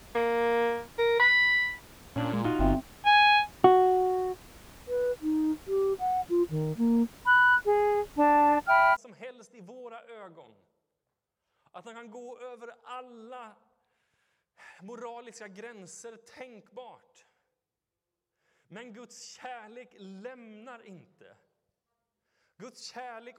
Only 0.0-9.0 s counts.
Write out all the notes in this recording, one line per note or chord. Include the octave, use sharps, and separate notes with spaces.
A#3
A#4
B5
A#2 C#4 D4
G#3
D#4 F4 F#4
G1 C4 E5 G5
G#5
F#4
B4
D#4
G4
F#5
F4
D#3
A#3
B5 F#6
G#4
D4 A5
E5 G5 B5 F6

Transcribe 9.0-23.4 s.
som helst i våra ögon. Att de kan gå över alla moraliska gränser tänkbart. Men Guds kärlek lämnar inte. Guds kärlek